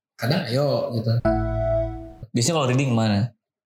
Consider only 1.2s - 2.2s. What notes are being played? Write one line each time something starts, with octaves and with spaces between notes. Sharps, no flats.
G#1 A2 E4 E5 F#5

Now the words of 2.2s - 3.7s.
Biasanya kalau reading ke mana?